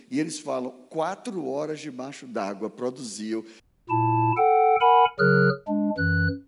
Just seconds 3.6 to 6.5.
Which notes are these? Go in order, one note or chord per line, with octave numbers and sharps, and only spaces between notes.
A#2 E4 A5
A4 F#5 G5
A#4 F#5 G#5 B5
C#3 F#3 G#4 A#4 F6 F#6
G#3 D4
F#2 E3 F#6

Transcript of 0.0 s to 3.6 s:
e eles falam, quatro horas debaixo d'água produziu